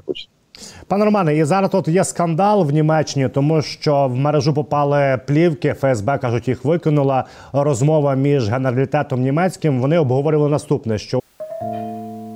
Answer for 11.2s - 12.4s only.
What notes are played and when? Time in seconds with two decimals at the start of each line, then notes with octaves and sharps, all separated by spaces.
11.40 D#5
11.50 E5
11.60 A2 F5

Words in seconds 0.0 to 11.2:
точно. Пане Романе, і зараз тут є скандал в Німеччині, тому що в мережу попали плівки. ФСБ кажуть, їх викинула розмова між генералітетом німецьким. Вони обговорювали наступне: що